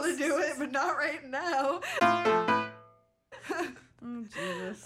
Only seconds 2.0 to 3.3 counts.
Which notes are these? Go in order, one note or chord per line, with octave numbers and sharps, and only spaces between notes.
A2 F4
F3 A3 A4
A2 B4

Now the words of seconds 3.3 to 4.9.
Oh, Jesus.